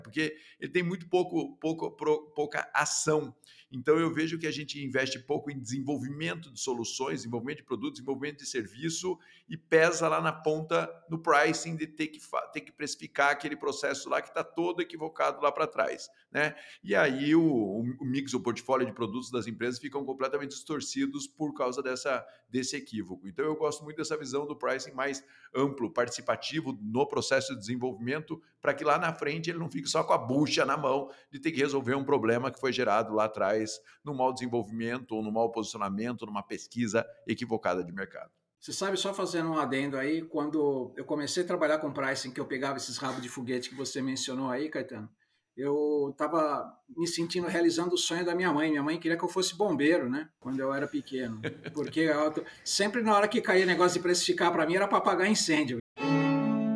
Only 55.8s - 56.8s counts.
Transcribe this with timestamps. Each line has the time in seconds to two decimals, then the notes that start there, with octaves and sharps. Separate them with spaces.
55.98 D#3 C#4 A4
56.39 A3